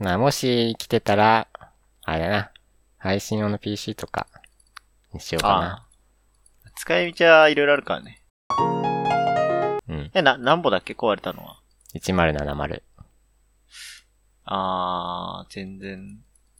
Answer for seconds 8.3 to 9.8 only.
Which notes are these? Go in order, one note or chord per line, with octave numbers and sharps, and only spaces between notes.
C#6
C#3 F3 A#3 A#5
G#5
G#5
F5
F5
D#5
F4
G#4